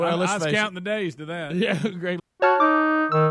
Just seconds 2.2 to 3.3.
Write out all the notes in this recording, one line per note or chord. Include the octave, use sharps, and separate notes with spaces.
F#4 C#5 A5 F6
D#4 D6
D#3 E6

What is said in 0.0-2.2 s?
Well, I, let's I was face it. counting the days to that. Yeah, great.